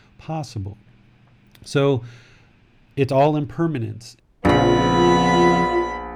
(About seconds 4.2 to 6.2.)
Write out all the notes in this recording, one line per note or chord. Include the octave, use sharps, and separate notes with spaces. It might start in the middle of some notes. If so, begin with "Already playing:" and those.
A#1 F2 C#3 B3 F4 B5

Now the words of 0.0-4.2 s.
possible. So, it's all impermanence.